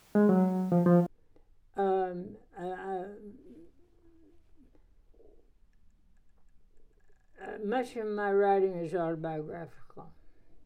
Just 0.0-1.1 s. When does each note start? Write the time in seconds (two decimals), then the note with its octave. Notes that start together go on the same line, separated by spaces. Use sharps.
0.15 G#3
0.29 F#3
0.72 F3
0.86 F3